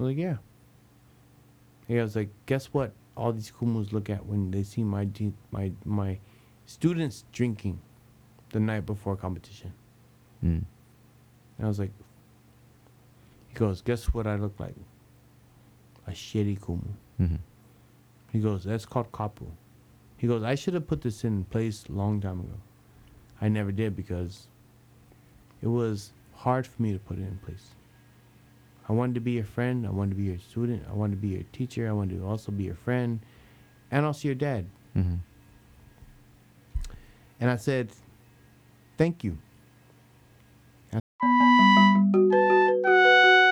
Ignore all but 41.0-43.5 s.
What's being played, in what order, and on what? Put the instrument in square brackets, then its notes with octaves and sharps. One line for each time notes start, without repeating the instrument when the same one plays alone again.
[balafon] B3 [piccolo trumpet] B5
[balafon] B3
G3
G3
G3
F#4
[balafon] B4 [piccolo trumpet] A5
[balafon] F#4
B4
[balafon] F#4 [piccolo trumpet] F#5
[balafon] B4
F#4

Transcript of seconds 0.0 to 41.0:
was like, yeah. He was like, guess what? All these kumus look at when they see my my my students drinking the night before competition. Mm. And I was like, he goes, guess what I look like? A shitty kumu. Mm-hmm. He goes, that's called kapu. He goes, I should have put this in place a long time ago. I never did because it was hard for me to put it in place. I wanted to be your friend. I wanted to be your student. I wanted to be your teacher. I wanted to also be your friend and also your dad. Mm-hmm. And I said, thank you. I